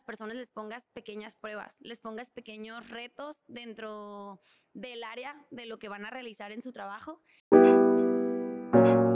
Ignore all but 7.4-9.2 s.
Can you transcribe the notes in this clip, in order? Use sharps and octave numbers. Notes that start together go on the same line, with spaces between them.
G3 B3 E4 G4
A#2 F#3 C#4